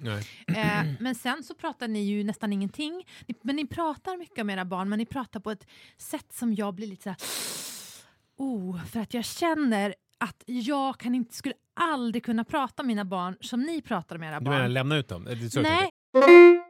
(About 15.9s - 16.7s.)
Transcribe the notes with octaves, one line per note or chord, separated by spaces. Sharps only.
C4
C#4
F4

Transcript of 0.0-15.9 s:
Nej. Eh, men sen så pratar ni ju nästan ingenting, ni, men ni pratar mycket om era barn, men ni pratar på ett sätt som jag blir lite så här, oh, för att jag känner att jag kan inte, skulle aldrig kunna prata om mina barn som ni pratar om era Du barn. menar lämna ut dem? Du Nej, tänker?